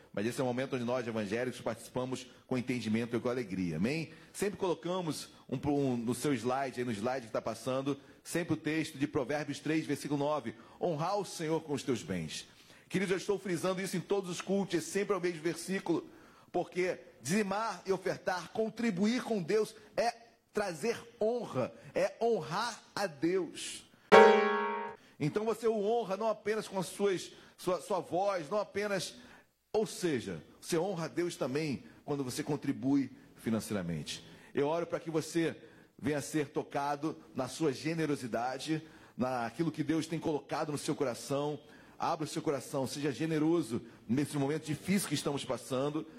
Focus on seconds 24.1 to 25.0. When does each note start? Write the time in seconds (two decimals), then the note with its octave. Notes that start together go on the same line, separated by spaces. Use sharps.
24.12 G#3 A3 G4 A#4 C#5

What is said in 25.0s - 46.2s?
Então você o honra não apenas com as suas, sua, sua voz, não apenas. Ou seja, você honra a Deus também quando você contribui financeiramente. Eu oro para que você venha a ser tocado na sua generosidade, naquilo que Deus tem colocado no seu coração. Abra o seu coração, seja generoso nesse momento difícil que estamos passando.